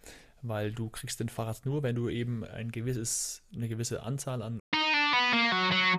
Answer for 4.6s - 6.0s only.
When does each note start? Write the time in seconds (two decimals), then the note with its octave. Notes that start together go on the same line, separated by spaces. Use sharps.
4.73 D#4
4.94 D4
5.13 B3
5.33 A#3
5.52 F#3
5.72 F#3